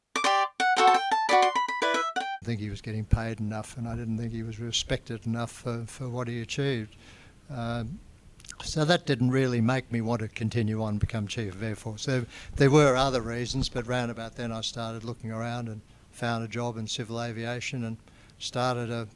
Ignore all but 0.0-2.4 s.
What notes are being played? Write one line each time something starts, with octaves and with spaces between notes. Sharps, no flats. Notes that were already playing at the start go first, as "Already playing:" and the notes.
D6
G4 D5 C6
F#5
F#4 A4 C5 F#5
A5
G5
A5
F#4 A4 D5 B5
C6
B5
B5
E4 B4 D5
E5
F#5
G5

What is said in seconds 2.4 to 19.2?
think he was getting paid enough, and I didn't think he was respected enough for, for what he achieved. Um, so that didn't really make me want to continue on and become Chief of Air Force. There, there were other reasons, but round about then I started looking around and found a job in civil aviation and started a,